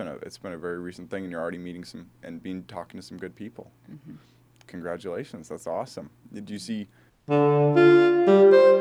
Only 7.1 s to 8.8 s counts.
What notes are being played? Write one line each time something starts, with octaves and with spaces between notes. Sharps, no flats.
D3
F4
G3
C5